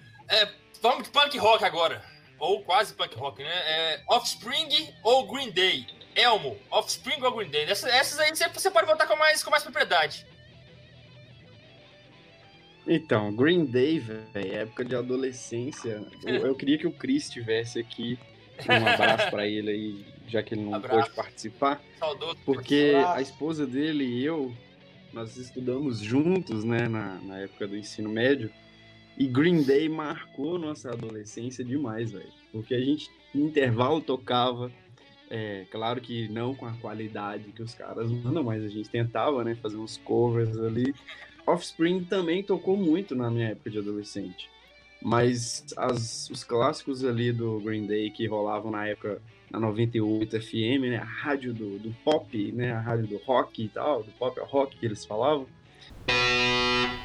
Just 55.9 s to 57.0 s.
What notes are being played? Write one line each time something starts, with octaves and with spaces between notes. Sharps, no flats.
F#4 B4